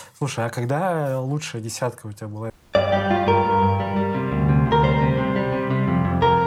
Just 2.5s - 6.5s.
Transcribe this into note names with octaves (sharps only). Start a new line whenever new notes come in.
G2 D5
G3 G4
G2 F4
G2 A#4
G2
G2
G3
G3
C3
D2
C3
D2
A#4
G3 C5
C3
C3
G3
C3
C3
F2
F2
F2 A#4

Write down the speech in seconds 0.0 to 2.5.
Слушай, а когда лучшая десятка у тебя была?